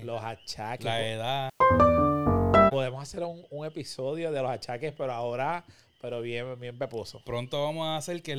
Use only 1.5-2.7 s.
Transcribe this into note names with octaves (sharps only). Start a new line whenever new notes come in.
C5 C6
E2
D5 D6
D3
F#1
G3 E5 E6